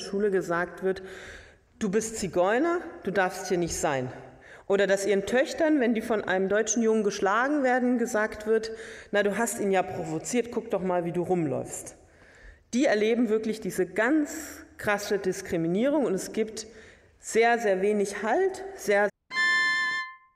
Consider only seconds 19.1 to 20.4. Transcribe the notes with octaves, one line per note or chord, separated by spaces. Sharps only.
C6 A6